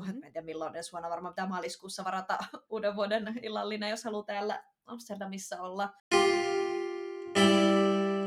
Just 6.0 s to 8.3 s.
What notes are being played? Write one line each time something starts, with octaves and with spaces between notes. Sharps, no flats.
F4 G4
G3 E4 D5 G5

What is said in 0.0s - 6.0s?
Mm-hmm. en tiedä milloin ensi vuonna varmaan pitää maaliskuussa varata uuden vuoden illallinen, jos haluaa täällä Amsterdamissa olla.